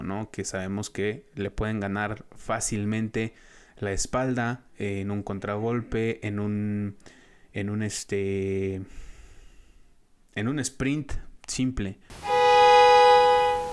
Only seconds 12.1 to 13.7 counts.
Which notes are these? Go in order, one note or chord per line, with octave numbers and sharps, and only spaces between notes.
G#4 B4